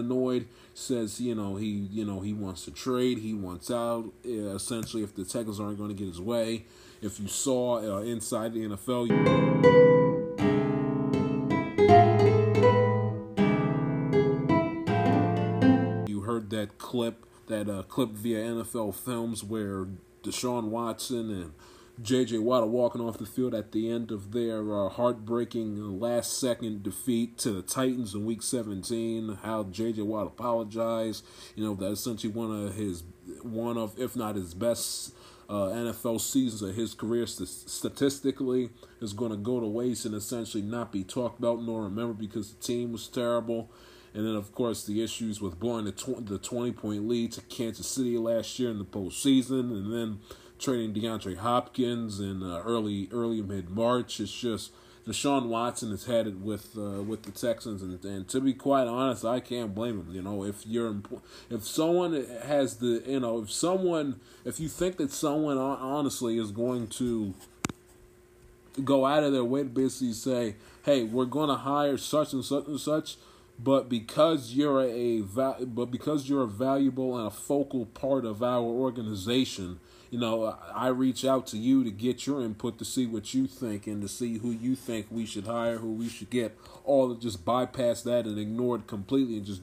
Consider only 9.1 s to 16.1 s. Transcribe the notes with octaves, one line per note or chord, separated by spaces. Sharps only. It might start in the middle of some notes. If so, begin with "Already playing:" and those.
Already playing: D2 C3 E3 G#3
C5
B4
D2 C3 G#3
A4
E4
G#4
A2 G#3 F4
G#4
A4
A4
B4
D2 C3 E3 G#3
G#4
E4
A2 F3 G#3
C4
D4
D4
C4